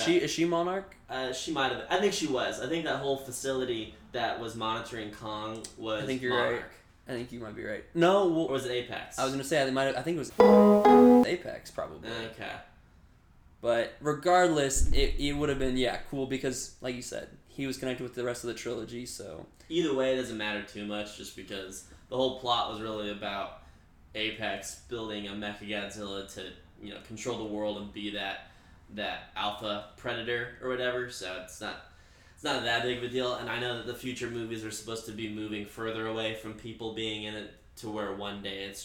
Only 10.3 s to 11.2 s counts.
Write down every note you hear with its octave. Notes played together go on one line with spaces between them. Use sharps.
G#3 B4
B3 G#4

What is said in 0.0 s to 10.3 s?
that- she? Is she Monarch? Uh, she might have. I think she was. I think that whole facility that was monitoring Kong was. I think you're Monarch. right. I think you might be right. No, well, Or was it Apex? I was gonna say I might. Have, I think it was